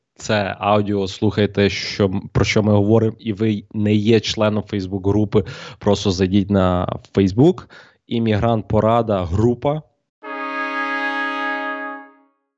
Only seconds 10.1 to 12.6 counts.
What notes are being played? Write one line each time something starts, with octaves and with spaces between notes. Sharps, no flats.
C#4 D#4 G#4